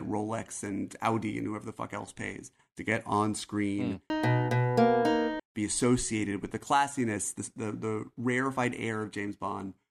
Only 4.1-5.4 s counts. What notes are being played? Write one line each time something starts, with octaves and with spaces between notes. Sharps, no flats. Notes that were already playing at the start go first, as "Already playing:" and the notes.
Already playing: D#4
B2
B2
A#3
D#4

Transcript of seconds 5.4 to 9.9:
be associated with the classiness, the, the the rarefied air of James Bond,